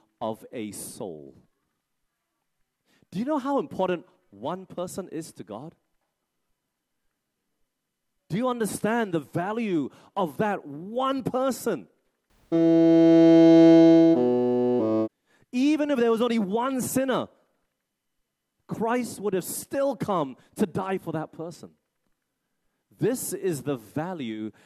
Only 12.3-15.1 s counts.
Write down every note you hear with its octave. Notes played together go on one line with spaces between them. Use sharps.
E3
B2
A2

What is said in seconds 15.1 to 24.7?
Even if there was only one sinner, Christ would have still come to die for that person. This is the value